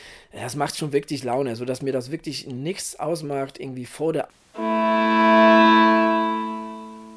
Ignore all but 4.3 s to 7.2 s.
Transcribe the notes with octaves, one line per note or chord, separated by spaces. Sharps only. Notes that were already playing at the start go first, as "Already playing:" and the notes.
A3 E4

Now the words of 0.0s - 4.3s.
Das macht schon wirklich Laune, so dass mir das wirklich nichts ausmacht, irgendwie vor der